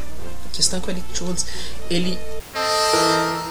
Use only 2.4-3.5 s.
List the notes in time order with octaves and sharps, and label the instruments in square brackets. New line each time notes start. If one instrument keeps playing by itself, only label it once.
[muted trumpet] C4 [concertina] A4 D#5
[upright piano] E3 A#4